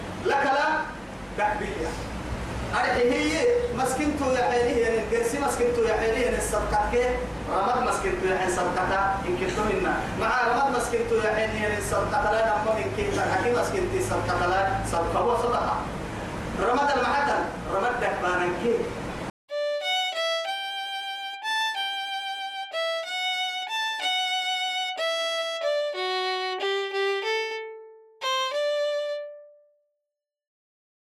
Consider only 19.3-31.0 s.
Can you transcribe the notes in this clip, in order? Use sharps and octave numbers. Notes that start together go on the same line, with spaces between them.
D5
F#5
E5
G5
A5
G5
E5
F#5
A5
F#5
E5
D5
F#4
G4
G4
A4
C5
D5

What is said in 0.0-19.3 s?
لك لا تحبية أرحي هي مسكنتو يا حيلي يعني الجرسي مسكنتو يا حيلي يعني الصدقة كي رمض مسكنتو يا حيلي صدقة إن كنتو منا. مع رمض مسكنتو يا حيلي يعني الصدقة لا نما من كي حكي مسكنتي صدقة لا صدقة هو صدقة. رمض المحتل رمض دكبانا كي.